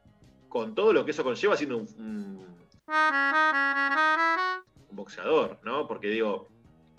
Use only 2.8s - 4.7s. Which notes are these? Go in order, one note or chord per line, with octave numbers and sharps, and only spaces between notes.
D#4
C#4
D#4
C#4
C#4
C#4
D#4
E4
F#4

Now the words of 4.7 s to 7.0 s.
boxeador, ¿no? Porque digo,